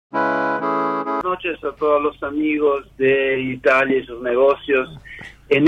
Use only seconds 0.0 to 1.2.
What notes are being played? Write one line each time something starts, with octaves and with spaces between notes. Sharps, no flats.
C#3 G#3 C#4 E4 B4
E3 A3 C#4 E4 G#4
A3 C#4 E4 G#4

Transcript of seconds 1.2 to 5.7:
noches a todos los amigos de Italia y sus negocios en